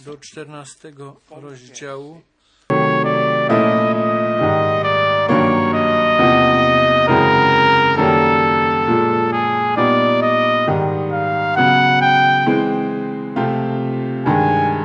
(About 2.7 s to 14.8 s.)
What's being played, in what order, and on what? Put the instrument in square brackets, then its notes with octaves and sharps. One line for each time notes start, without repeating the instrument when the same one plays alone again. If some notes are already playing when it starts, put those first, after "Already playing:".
Already playing: [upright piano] C3 D#3 F#3 A3 [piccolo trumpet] C#5
[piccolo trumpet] D5
[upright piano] A#2 F3 A3 C#4 E4 [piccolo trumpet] D#5
[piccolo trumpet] D#5
[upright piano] G#2 D#3 G3
[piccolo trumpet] D5
[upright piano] G2 D#3 F#3 A#3 [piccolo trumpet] C#5
[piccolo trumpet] D#5
[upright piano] E2 C3 F3 A#3
[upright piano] F#2 C#3 E3 G#3 C4 [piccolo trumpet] A#4
[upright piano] F#2 D#3 G3 A#3 C#4 [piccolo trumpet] A4
[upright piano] A#2 F3 G#3
[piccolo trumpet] G#4
[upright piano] A#2 G3 B3 D#4 [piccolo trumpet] D5
[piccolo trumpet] D#5
[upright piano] G#2 D#3 G3
[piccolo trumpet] F5
[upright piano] C#3 F#3 B3 [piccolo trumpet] F#5
[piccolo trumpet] G5
[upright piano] E3 G#3 C4
C3 F3 A3 C4 F4
[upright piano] G2 D#3 G#3 [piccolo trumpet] G#5